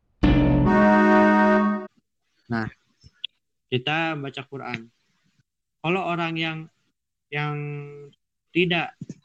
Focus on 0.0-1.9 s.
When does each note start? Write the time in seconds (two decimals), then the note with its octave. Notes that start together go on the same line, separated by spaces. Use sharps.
0.23 F1 B1 D4
0.66 G#3 D#4 F#4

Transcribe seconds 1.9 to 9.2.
Nah, kita baca Quran. Kalau orang yang yang tidak